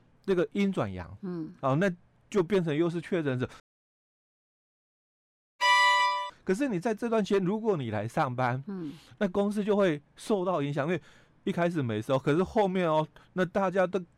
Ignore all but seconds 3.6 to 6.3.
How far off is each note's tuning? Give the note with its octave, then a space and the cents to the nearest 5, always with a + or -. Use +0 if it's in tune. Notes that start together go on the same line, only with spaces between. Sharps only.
D5 +0 B5 +0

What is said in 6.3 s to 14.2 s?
可是你在这段时间，如果你来上班，嗯，那公司就会受到影响，因为。一开始没事哦，可是后面哦，那大家的